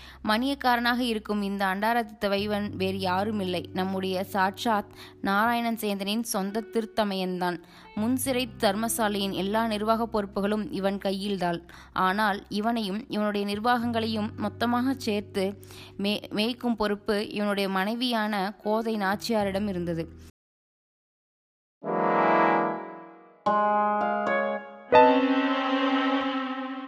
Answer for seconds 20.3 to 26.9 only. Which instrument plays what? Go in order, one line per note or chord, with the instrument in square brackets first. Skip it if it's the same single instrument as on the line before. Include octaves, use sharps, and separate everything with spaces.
[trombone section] E3 F#3 G#3 A#3 D4 E4
[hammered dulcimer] G#3
F5
C#5
[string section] C4 C#4 [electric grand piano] B4 D#5 A5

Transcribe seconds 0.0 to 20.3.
மணியக்காரனாக இருக்கும் இந்த அண்டாரதித்த வைவன் வேறு யாரும் இல்லை நம்முடைய சாட்சாத் நாராயணன் சேந்தனின் சொந்த திருத்தமையன்தான். முன்சிறை தர்மசாலையின் எல்லா நிர்வாக பொறுப்புகளும் இவன் கையில்தான். ஆனால் இவனையும் இவனுடைய நிர்வாகங்களையும் மொத்தமாக சேர்த்து மே மேய்க்கும் பொறுப்பு இவனுடைய மனைவியான கோதை நாச்சியாரிடம் இருந்தது.